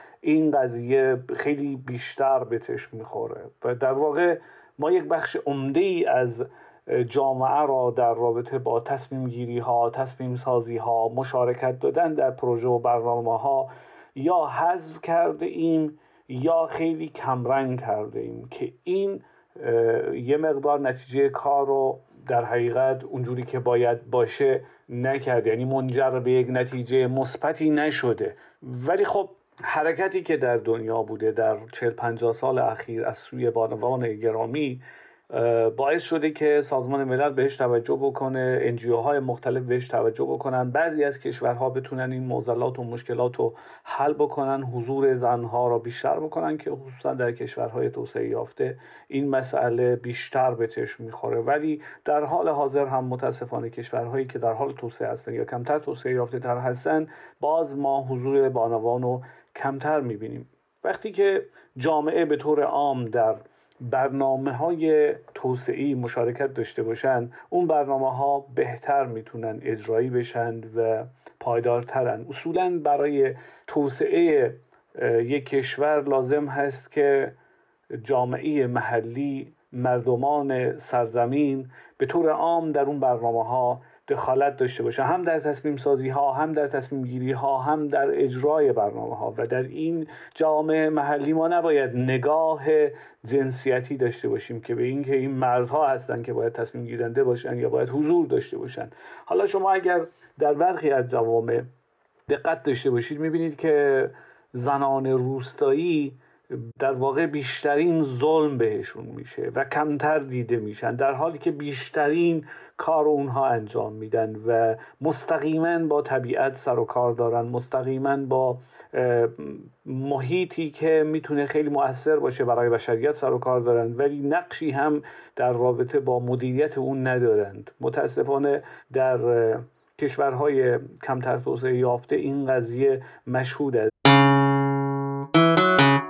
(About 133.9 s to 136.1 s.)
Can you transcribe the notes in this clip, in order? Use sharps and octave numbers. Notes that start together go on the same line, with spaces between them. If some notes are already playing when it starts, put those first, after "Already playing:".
C#3
E3
F#3
C#3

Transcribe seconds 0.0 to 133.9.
این قضیه خیلی بیشتر به چشم می‌خوره. و در واقع ما یک بخش عمده ای از جامعه را در رابطه با تصمیم گیری ها تصمیم سازی ها مشارکت دادن در پروژه و برنامه ها یا حذف کرده ایم یا خیلی کمرنگ کرده ایم که این یه مقدار نتیجه کار رو در حقیقت اونجوری که باید باشه نکرده یعنی منجر به یک نتیجه مثبتی نشده. ولی خب حرکتی که در دنیا بوده در 40 50 سال اخیر از سوی بانوان گرامی باعث شده که سازمان ملل بهش توجه بکنه انجیو های مختلف بهش توجه بکنن. بعضی از کشورها بتونن این معضلات و مشکلات رو حل بکنن حضور زنها را بیشتر بکنن که خصوصا در کشورهای توسعه یافته. این مسئله بیشتر به چشم می‌خوره. ولی در حال حاضر هم متاسفانه کشورهایی که در حال توسعه هستن یا کمتر توسعه یافته تر هستن باز ما حضور بانوان رو کمتر می‌بینیم. وقتی که جامعه به طور عام در برنامه های توسعی مشارکت داشته باشند اون برنامه ها بهتر می‌تونن اجرایی بشن و پایدارترن. اصولا برای توسعه یک کشور لازم هست که جامعه محلی مردمان سرزمین به طور عام در اون برنامه ها دخالت داشته باشه. هم در تصمیم سازی ها هم در تصمیم گیری ها هم در اجرای برنامه ها و در این جامعه محلی ما نباید نگاه جنسیتی داشته باشیم که به اینکه این مردها هستن که باید تصمیم گیرنده باشن یا باید حضور داشته باشن. حالا شما اگر در برخی از جوامع دقت داشته باشید می‌بینید که زنان روستایی در واقع بیشترین ظلم بهشون میشه و کمتر دیده میشن در حالی که بیشترین کار اونها انجام میدن و مستقیما با طبیعت سر و کار دارن. مستقیما با محیطی که می‌تونه خیلی موثر باشه برای بشریت سر و کار دارن. ولی نقشی هم در رابطه با مدیریت اون ندارند. متاسفانه در کشورهای کمتر توسعه یافته این قضیه مشهوده.